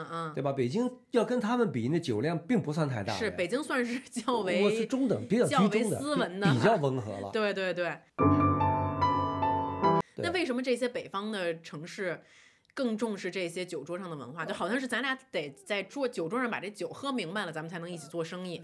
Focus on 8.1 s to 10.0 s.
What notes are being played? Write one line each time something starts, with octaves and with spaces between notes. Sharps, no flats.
G1 F#2 D3 D6
D6
A5
B5
A5
E3 G3 B5